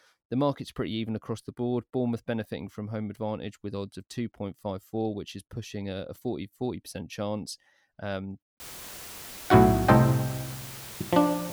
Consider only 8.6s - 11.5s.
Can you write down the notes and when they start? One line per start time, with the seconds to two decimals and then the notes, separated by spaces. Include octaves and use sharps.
9.50 B1 A2 E4 F#4 F#5
9.88 C2 A2 A4 C5 D#5 G5
11.13 F3 D4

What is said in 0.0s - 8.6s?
the market's pretty even across the board. Bournemouth benefiting from home advantage with odds of 2.54, which is pushing a, a 40 40% chance. Um,